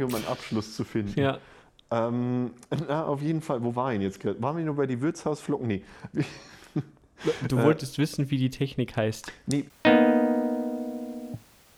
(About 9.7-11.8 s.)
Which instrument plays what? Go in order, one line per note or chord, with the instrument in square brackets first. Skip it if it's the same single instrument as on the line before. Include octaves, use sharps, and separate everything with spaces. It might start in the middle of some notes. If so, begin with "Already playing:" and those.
[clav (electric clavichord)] A#3 B3 D#4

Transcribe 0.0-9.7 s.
ich, um einen Abschluss zu finden. Ja. Ähm, na, auf jeden Fall, wo war ich jetzt gerade? Waren wir nur bei die Wirtshausflocken? Nee. Du wolltest wissen, wie die Technik heißt. Nee,